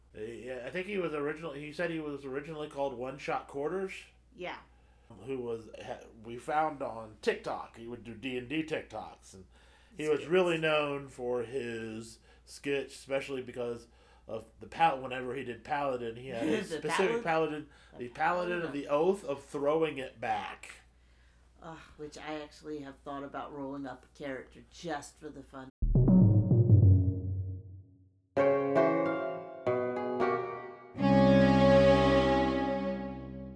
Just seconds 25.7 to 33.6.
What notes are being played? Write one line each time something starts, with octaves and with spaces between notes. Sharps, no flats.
D#1
B2
F#3
G#2
A#2
G2
F#2
C#3 C5 C#5 G5
E3 F#4 C5
F5
B2
G#4
A#3 F#4 G4
C2 C#4